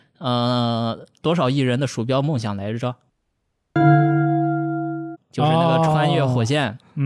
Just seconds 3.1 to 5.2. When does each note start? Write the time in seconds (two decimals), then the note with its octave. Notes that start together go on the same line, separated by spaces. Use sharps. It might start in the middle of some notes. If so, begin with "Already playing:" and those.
3.76 D3 E4 F5 F6